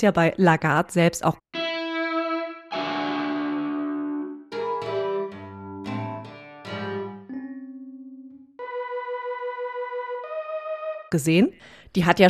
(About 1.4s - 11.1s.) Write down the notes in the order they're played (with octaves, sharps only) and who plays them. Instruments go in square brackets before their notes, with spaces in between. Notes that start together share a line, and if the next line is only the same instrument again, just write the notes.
[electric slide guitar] E4
D4 F#4 E5 G#5
[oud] E3 G#4 A#4
E3 G3
G2
E2 A2 C4
D3
G#2 F3 G3
[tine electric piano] C4 C#4
[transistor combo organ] B4
D#5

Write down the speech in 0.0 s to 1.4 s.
ja bei Lagarde selbst auch